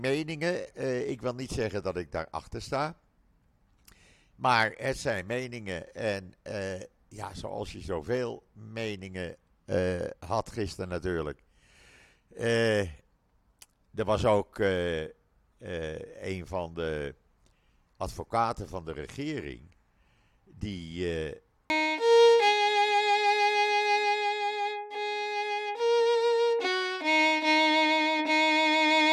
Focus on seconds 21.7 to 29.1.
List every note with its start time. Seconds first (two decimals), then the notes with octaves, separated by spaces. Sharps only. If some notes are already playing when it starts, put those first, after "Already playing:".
Already playing: D#4
22.00 A#4
22.42 G#4
24.93 G#4
25.77 A#4
26.61 F#4
27.03 D#4
27.44 D#4
28.27 D#4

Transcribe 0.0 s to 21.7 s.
meningen. Uh, ik wil niet zeggen dat ik daarachter sta. Maar het zijn meningen. En uh, ja, zoals je zoveel meningen had gisteren natuurlijk. Er was ook een van de advocaten van de regering. Die,